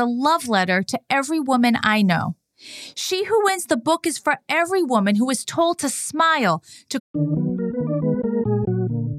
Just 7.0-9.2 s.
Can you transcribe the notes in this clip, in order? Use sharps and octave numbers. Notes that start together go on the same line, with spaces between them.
D3 D#3 D4
F#3 B3
A#3 A#4
B3 B4
D#3
D4 D5
G#3 B3 B4
G#3 A#3 A#4
A#2 G#3 G#4
A#2 F#3 F#4
D3 A#3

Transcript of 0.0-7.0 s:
a love letter to every woman I know. She Who Wins the book is for every woman who is told to smile, to